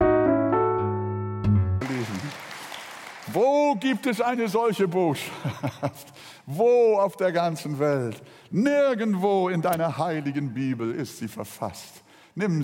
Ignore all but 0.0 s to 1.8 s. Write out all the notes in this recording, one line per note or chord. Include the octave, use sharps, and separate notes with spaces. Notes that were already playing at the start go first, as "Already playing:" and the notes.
A2 D#4 F#4
C#4 E4
F#4 A4
G#2
G#2
F#2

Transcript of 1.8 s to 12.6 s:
Lieben. Wo gibt es eine solche Botschaft? Wo auf der ganzen Welt? Nirgendwo in deiner heiligen Bibel ist sie verfasst. Nimm